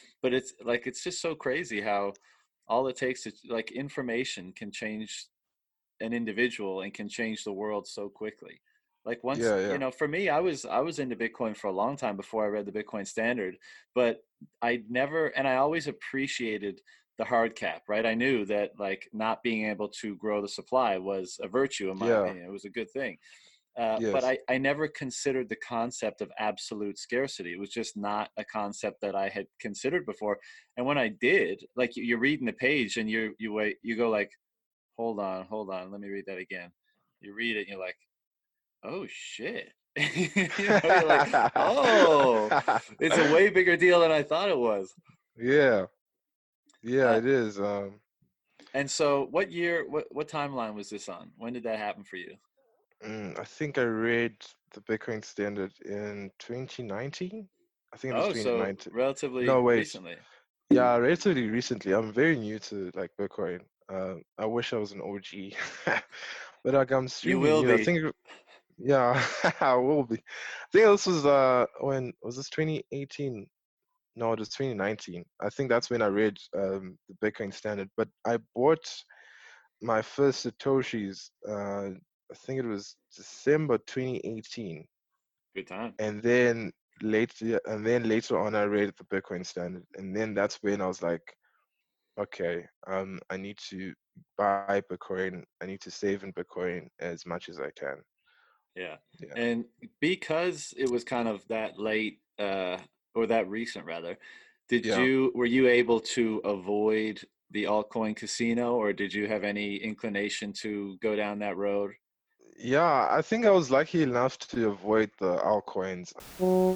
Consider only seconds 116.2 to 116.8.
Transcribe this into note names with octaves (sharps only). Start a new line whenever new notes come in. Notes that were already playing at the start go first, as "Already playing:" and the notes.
F#3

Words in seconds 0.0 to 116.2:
But it's like it's just so crazy how all it takes to like information can change an individual and can change the world so quickly like once yeah, yeah. you know for me i was i was into bitcoin for a long time before i read the bitcoin standard but i never and i always appreciated the hard cap right i knew that like not being able to grow the supply was a virtue in my yeah. opinion it was a good thing uh, yes. but I, I never considered the concept of absolute scarcity it was just not a concept that i had considered before and when i did like you're reading the page and you you wait you go like hold on hold on let me read that again you read it and you're like oh shit. you know, like, oh, it's a way bigger deal than I thought it was. Yeah, yeah, uh, it is. Um, and so, what year, what what timeline was this on? When did that happen for you? Mm, I think I read the Bitcoin Standard in 2019. I think it was Oh, so 2019. relatively No, wait. recently. Yeah, relatively recently. I'm very new to like Bitcoin. Uh, I wish I was an OG, but like I'm extremely will new. I be. think, it- yeah, I will be. I think this was uh when was this 2018? No, it was 2019. I think that's when I read um the Bitcoin Standard. But I bought my first satoshis. Uh, I think it was December 2018, Good time. and then later, and then later on, I read the Bitcoin Standard, and then that's when I was like okay, um, I need to buy Bitcoin. I need to save in Bitcoin as much as I can. Yeah. Yeah. And because it was kind of that late, uh, or that recent rather, did Yeah. you were you able to avoid the altcoin casino, or did you have any inclination to go down that road? Yeah, I think I was lucky enough to avoid the altcoins.